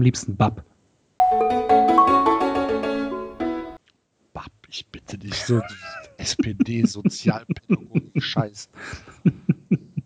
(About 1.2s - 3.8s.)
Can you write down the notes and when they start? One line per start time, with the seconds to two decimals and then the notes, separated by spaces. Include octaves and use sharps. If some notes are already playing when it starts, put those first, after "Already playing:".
Already playing: F#5
1.31 A3
1.41 A4
1.50 B3
1.69 A3 C#4 F#5
1.88 B3 E4
1.98 C#6
2.07 C#4 F#4
2.26 E4 A4 A5
2.40 C#4 F#4
2.55 C#4 F#4 A4
2.69 A3 C#4
2.83 A3 C#4 E5
3.11 F#4
3.40 B3 E4 E5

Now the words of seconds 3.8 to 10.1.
Bab, ich bitte dich, so SPD, Sozialpädagogik, Scheiß.